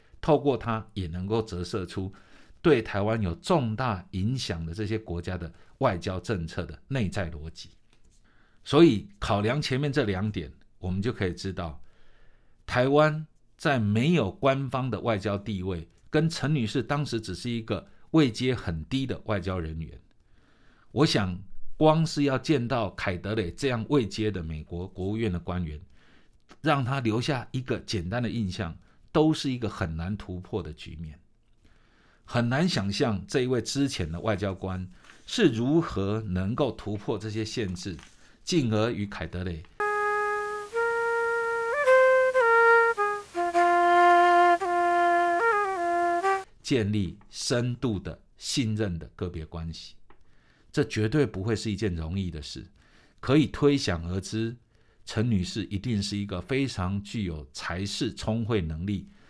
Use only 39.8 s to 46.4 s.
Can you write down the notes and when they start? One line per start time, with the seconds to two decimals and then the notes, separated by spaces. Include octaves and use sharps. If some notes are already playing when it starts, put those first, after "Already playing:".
Already playing: G#4
40.73 A#4
41.73 D5
41.85 C5
42.33 C5
42.41 A#4
42.97 G#4
43.34 F4
43.53 F4
44.60 G4
44.65 F4
45.40 A#4
45.52 G#4
45.65 G4
45.76 F4
46.22 G4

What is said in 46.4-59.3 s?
建立深度的信任的个别关系。这绝对不会是一件容易的事，可以推想而知，陈女士一定是一个非常具有才识、聪慧能力，